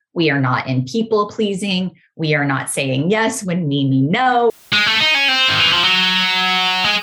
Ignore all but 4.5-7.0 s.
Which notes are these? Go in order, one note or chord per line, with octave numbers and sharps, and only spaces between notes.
G#3
A3
D#4
C#4
C4
D#3
E3
F3
F#3
G#3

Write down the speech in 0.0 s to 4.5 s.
We are not in people pleasing. We are not saying yes when we mean no.